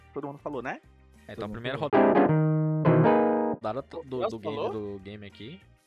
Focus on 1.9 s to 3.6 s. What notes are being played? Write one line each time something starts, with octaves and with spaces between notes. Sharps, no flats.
G#3 C4 D4 E4 G4 G#4
G3 B3 C#4 D4 F4 G#4
D#3
B2 D#3 E3 B4 C5
A#3 D#4 G#4 B4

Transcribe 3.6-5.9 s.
rodada do, do, game, do game aqui.